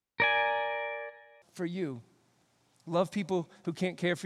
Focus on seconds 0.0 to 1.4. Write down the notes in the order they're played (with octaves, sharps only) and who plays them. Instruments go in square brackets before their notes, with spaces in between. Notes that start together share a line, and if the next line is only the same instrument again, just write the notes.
[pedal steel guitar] A#4 D5 G#5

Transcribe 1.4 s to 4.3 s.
for you. Love people who can't care for